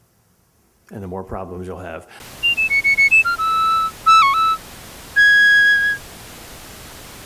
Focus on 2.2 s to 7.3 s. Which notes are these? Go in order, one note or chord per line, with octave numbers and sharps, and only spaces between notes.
F7
E7
C#7
C#7
C#7
E7
F6
E6
E6
C#6
E6
G#6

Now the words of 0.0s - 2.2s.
And the more problems you'll have.